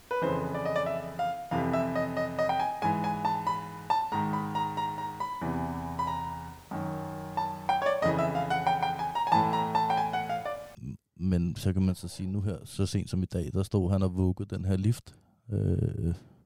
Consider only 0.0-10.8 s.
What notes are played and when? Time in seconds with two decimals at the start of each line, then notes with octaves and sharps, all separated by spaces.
0.11 B4
0.22 F2 C#3 E3 C5
0.54 D5
0.65 D#5
0.76 D5
0.86 E5
1.19 F5
1.51 F2 C3 E3 F5
1.73 E5
1.95 D#5
2.17 D#5
2.39 D#5
2.49 G5
2.60 G#5
2.82 G#2 E3 G#5
3.04 G#5
3.25 A5
3.47 B5
3.90 A5
4.12 G#2 D#3 A#5
4.33 B5
4.55 A#5
4.77 A#5
4.98 A#5
5.20 B5
5.41 E2 C3 E3
5.99 B5
6.07 A#5
6.71 F#2 D#3
7.37 A5
7.69 G5
7.82 C#5
7.86 D5
8.02 F2 C#3 E3 D#5
8.19 E5
8.35 F5
8.50 F#5
8.67 G5
8.83 G5
8.99 G#5
9.15 A#5
9.27 G#5
9.32 A2 E3 A5
9.53 A#5
9.75 A5
9.90 G5
9.97 G#5
10.13 F#5
10.29 F5
10.45 D5